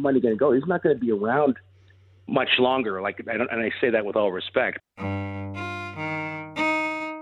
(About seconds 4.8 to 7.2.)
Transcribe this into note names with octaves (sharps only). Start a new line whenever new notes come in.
G2
F4
D#3
D#4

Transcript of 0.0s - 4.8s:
money going to go? He's not going to be around much longer. Like, I don't, and I say that with all respect,